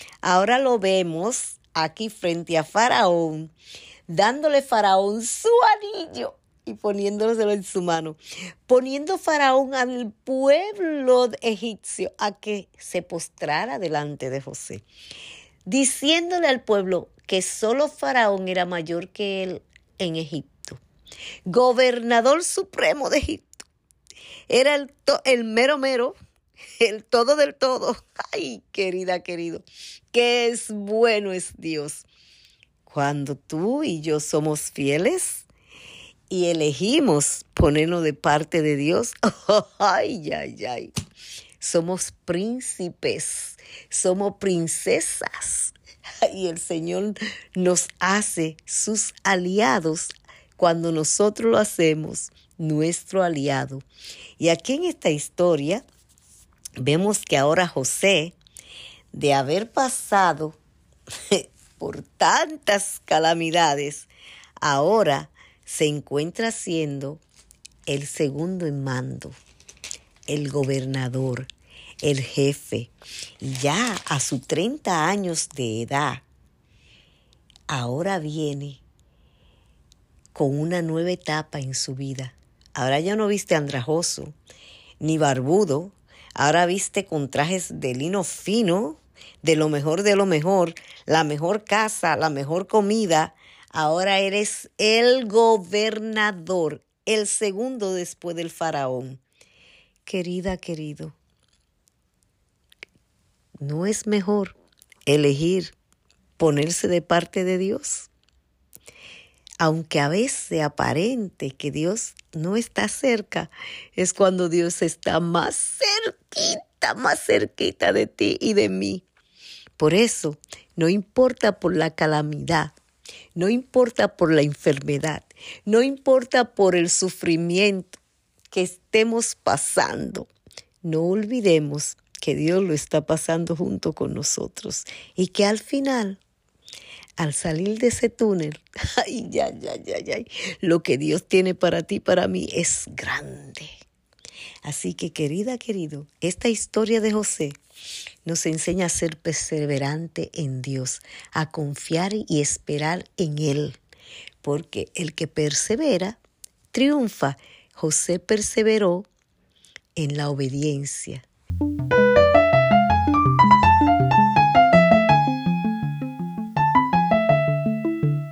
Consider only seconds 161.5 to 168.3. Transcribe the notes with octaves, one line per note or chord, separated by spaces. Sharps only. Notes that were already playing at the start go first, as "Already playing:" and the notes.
Already playing: F2
D4
C3
B4
G#3
F2 D5
D4 E5
C3 E5
G#3 F5
F2 G#5
D4
D6
C3
B5
G#3
B5
F2 A5
D4
F5
C3
A5
G#3
D3 G#5
C4 F5
F3 E5
A3 E5
D3 G#5
C4
F3
A3
D3
C4
F3
A3
D3 A5
C4 B5
F3 G#5
A3 E5
D3 E5
D3
A3
E4
D3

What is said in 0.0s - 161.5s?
ahora lo vemos aquí frente a Faraón, dándole Faraón su anillo y poniéndoselo en su mano, poniendo Faraón al pueblo egipcio a que se postrara delante de José, diciéndole al pueblo que solo Faraón era mayor que él en Egipto gobernador supremo de Egipto. Era el, el mero mero, el todo del todo. Ay, querida, querido, qué es bueno es Dios. Cuando tú y yo somos fieles y elegimos ponernos de parte de Dios, ay, ay, ay. Somos príncipes, somos princesas. Y el Señor nos hace sus aliados cuando nosotros lo hacemos nuestro aliado. Y aquí en esta historia vemos que ahora José, de haber pasado por tantas calamidades, ahora se encuentra siendo el segundo en mando, el gobernador, el jefe. Ya a sus 30 años de edad, ahora viene con una nueva etapa en su vida. Ahora ya no viste andrajoso ni barbudo, ahora viste con trajes de lino fino, de lo mejor de lo mejor, la mejor casa, la mejor comida. Ahora eres el gobernador, el segundo después del faraón. Querida, querido, ¿no es mejor elegir ponerse de parte de Dios? aunque a veces aparente que Dios no está cerca, es cuando Dios está más cerquita, más cerquita de ti y de mí. Por eso, no importa por la calamidad, no importa por la enfermedad, no importa por el sufrimiento que estemos pasando, no olvidemos que Dios lo está pasando junto con nosotros y que al final al salir de ese túnel, ay, ya, ya, ya, lo que Dios tiene para ti, para mí, es grande. Así que, querida, querido, esta historia de José nos enseña a ser perseverante en Dios, a confiar y esperar en Él, porque el que persevera, triunfa. José perseveró en la obediencia.